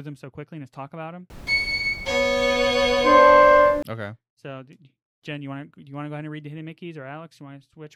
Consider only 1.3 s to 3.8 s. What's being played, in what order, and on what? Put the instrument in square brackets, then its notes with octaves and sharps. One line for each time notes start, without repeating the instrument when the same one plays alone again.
[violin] C#7
B3 C#5
[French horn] D4 [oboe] C5